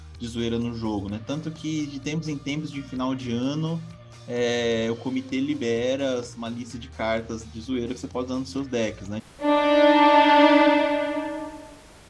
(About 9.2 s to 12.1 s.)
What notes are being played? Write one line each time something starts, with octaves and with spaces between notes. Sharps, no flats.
D4 D#4